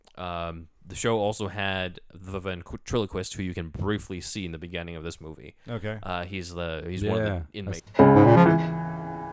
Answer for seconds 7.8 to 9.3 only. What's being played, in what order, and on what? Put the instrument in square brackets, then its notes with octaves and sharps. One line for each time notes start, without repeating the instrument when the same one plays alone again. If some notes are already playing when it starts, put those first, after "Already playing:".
[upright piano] C#2 C#3
[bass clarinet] G#2
A#2
F3
[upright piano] E3